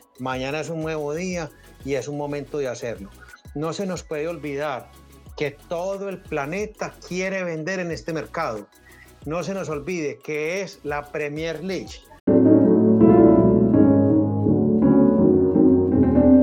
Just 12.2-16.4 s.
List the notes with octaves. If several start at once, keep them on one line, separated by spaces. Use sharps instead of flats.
A2 F#3 A3 C4 D4
C#4 D#4
A2 F#3 A3
C#2 B2 F#3 A3 E4
F4
D4 E4
C#2 B2 F#3 A3
G#2 D#3 G#3 C#4 D#4
G#2 D#3 G#3
D2 D3 F#3 A3
D2 D3 F#3 A3 B3 C#4
F#2 D#3 F#3
F#2 D#3 F#3 C4
E2 B2 G#3 C4
C4
C4 D4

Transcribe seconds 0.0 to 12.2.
Mañana es un nuevo día y es un momento de hacerlo. No se nos puede olvidar que todo el planeta quiere vender en este mercado. No se nos olvide que es la Premier League,